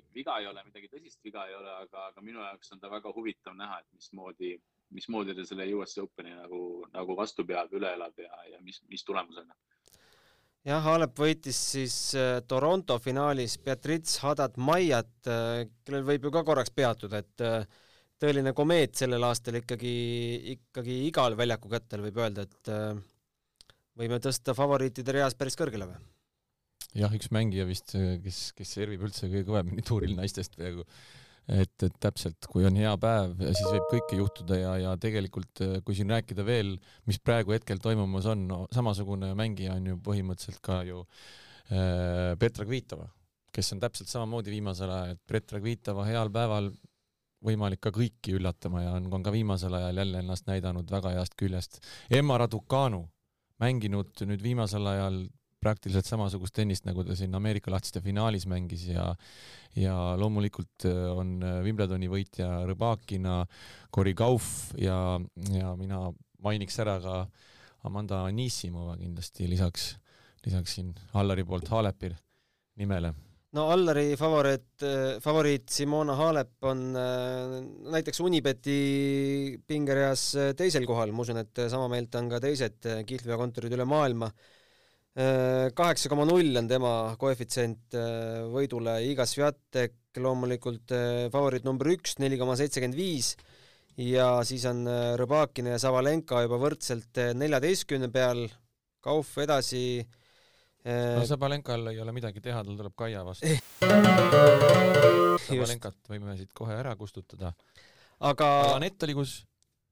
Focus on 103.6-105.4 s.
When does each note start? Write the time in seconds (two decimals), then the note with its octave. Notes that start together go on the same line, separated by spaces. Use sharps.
103.82 F#3
103.90 G#3
104.04 F#3
104.18 F3
104.32 D3
104.46 C#3
104.61 D3
104.69 F3
104.74 F#3
104.94 D3
105.02 F3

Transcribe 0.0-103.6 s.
viga ei ole, midagi tõsist viga ei ole, aga, aga minu jaoks on ta väga huvitav näha, et mismoodi, mismoodi ta selle US Openi nagu, nagu vastu peab, üle elab ja, ja mis, mis tulemusena jah, Halep võitis siis Toronto finaalis Beatrice Haddad-Maiat, kellel võib ju ka korraks peatuda, et tõeline komeet sellel aastal ikkagi, ikkagi igal väljaku kätel võib öelda, et äh, võime tõsta favoriitide reas päris kõrgele või? jah, üks mängija vist, kes, kes servib üldse kõige kõvemini tuuril naistest peaaegu. et, et täpselt, kui on hea päev, siis võib kõike juhtuda ja, ja tegelikult kui siin rääkida veel, mis praegu hetkel toimumas on, no samasugune mängija on ju põhimõtteliselt ka ju äh, Petra Kvitova, kes on täpselt samamoodi viimasel ajal, et Petra Kvitova heal päeval võimalik ka kõiki üllatama ja on, on ka viimasel ajal jälle ennast näidanud väga heast küljest. Emma Raducanu mänginud nüüd viimasel ajal praktiliselt samasugust tennist, nagu ta siin Ameerika lahtiste finaalis mängis ja ja loomulikult äh, on äh, Wimbledoni võitja Rõbakina, Cory Gauff ja, ja mina mainiks ära ka Amanda Anissimova kindlasti lisaks, lisaks siin Allari poolt Halepi nimele no Allari favoriit, favoriit Simona Halep on äh, näiteks Unibeti pingereas äh, teisel kohal, ma usun, et sama meelt on ka teised äh, kihlveokontorid üle maailma. kaheksa koma null on tema koefitsient võidule, Iga Sviatek loomulikult favoriit number üks, neli koma seitsekümmend viis, ja siis on Rõbakina ja Savalenka juba võrdselt neljateistkümne peal, Kauf edasi no Sabalenkal ei ole midagi teha, tal tuleb Kaia vastu.